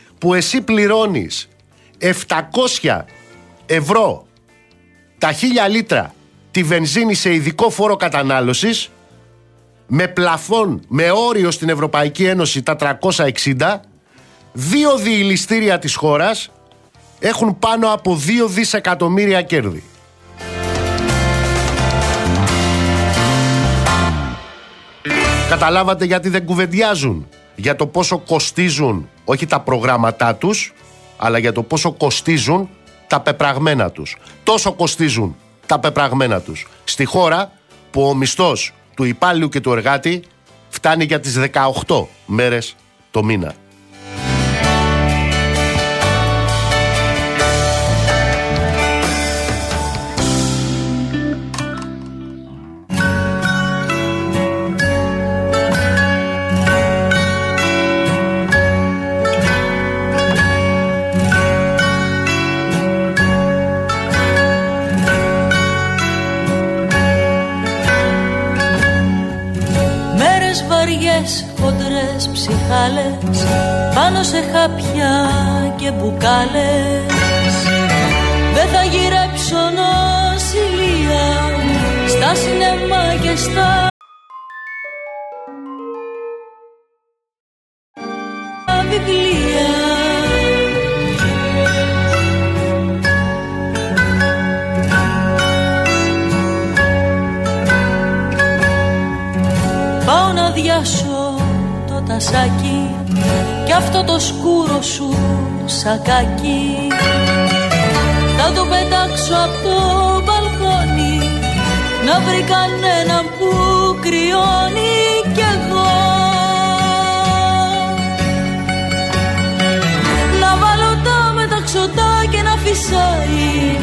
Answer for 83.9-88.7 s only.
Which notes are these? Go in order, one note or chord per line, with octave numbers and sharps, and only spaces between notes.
D#6
C6
A6
C#7
D5
G#5
B4
C#4
C6
A#4
A5
A#4
G#3 A#3 D4 G4 G5 D6